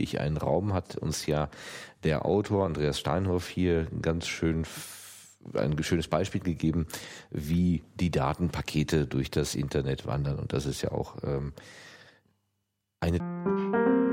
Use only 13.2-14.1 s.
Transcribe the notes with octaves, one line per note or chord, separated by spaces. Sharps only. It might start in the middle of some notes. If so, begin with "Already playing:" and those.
Already playing: F3
G3
A#3
C4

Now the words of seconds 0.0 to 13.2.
ich einen Raum, hat uns ja der Autor Andreas Steinhoff hier ganz schön ein schönes Beispiel gegeben, wie die Datenpakete durch das Internet wandern. Und das ist ja auch ähm, eine